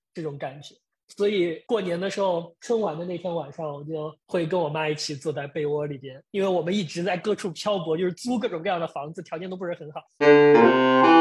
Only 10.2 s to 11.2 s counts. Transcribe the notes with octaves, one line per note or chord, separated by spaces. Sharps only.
D3
A#2
C3
E3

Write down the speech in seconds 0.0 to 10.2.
这种感觉。所以过年的时候，春晚的那天晚上，我就会跟我妈一起坐在被窝里边，因为我们一直在各处漂泊，就是租各种各样的房子，条件都不是很好。